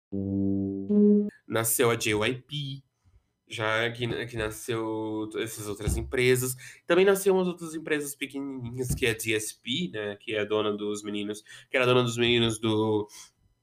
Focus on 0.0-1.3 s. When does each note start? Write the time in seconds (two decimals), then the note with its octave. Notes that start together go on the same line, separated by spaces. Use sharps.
0.13 G2
0.89 G#3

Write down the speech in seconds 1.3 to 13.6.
nasceu a JYP, já que, que nasceu essas outras empresas. Também nasceu umas outras empresas pequenininhas, que é a DSP, né, que é a dona dos meninos, que era a dona dos meninos do